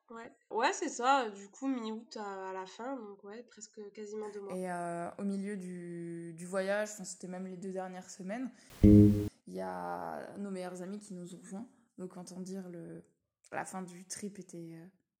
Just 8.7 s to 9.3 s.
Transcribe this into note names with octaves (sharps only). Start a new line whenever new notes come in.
G#2